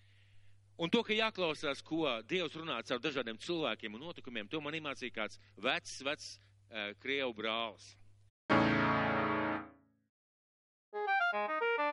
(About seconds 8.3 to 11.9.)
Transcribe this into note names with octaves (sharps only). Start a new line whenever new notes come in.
E2 A2 C#3 A3 C#4 D#4
G#4
G5
F5
G#3
D#4
A#4
D4